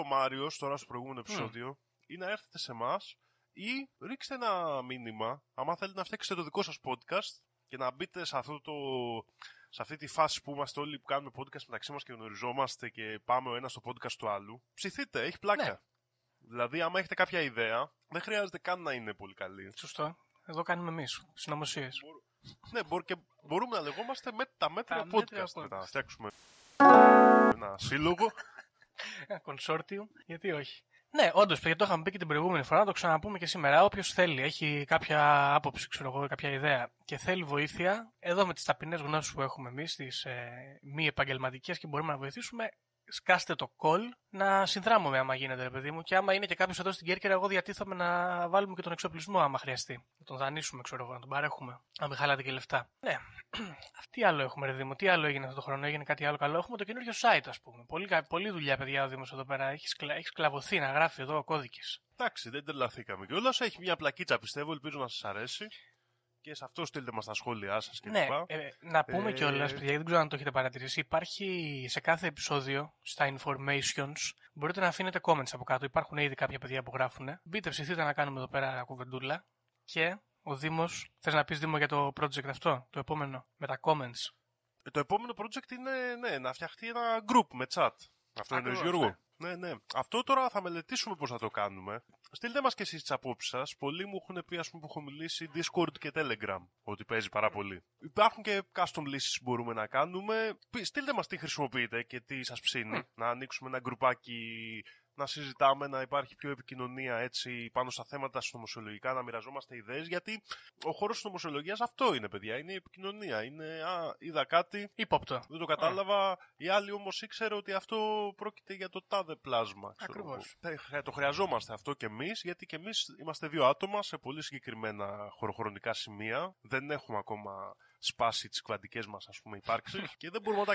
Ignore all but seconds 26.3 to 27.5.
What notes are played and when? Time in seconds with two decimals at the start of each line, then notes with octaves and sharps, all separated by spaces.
26.80 C#4
26.84 F#4
26.89 B3
26.94 A3